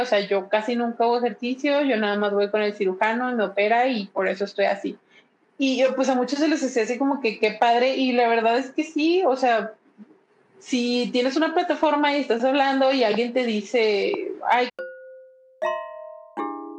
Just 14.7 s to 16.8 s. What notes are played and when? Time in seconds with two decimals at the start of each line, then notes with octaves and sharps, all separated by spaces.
14.79 C5
15.62 D#5 E5 A#5 C6
16.37 D4 E4 G4 G#4